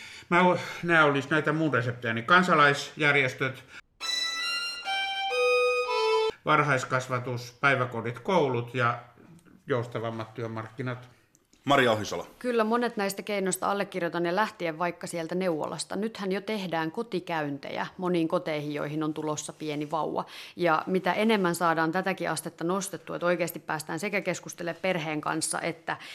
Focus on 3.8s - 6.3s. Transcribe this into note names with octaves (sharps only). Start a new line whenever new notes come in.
E6 B6
F6
G5
B4 D#6
A4 B5